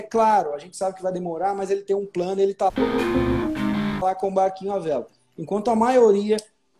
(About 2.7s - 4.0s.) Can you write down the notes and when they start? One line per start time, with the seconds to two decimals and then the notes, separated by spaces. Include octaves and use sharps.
2.78 A2 B3 C4 G#4 A#4
2.99 F4
3.15 C2 A#2 C4
3.42 D#4
3.57 C3 G#3
3.74 D3 G3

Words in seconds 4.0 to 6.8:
lá com o barquinho a vela. Enquanto a maioria,